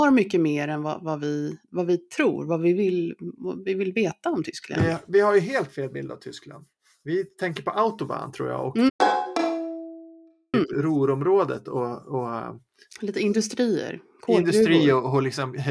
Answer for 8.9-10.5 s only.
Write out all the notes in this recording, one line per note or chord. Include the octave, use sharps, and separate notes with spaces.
F#4 C5 G#5
E4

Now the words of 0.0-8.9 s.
har mycket mer än vad, vad, vi, vad vi tror, vad vi, vill, vad vi vill veta om Tyskland. vi, vi har ju helt fel bild av Tyskland. Vi tänker på autobahn tror jag och Mm.